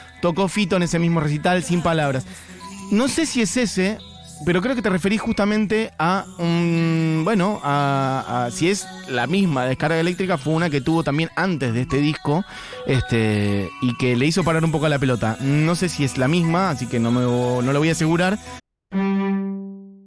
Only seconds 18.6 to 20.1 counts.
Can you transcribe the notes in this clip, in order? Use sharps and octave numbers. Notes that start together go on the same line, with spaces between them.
G3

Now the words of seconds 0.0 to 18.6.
Tocó Fito en ese mismo recital sin palabras. No sé si es ese pero creo que te referís justamente a un. Bueno, a, si es la misma descarga eléctrica, fue una que tuvo también antes de este disco. Este. Y que le hizo parar un poco la pelota. No sé si es la misma, así que no, me, no lo voy a asegurar.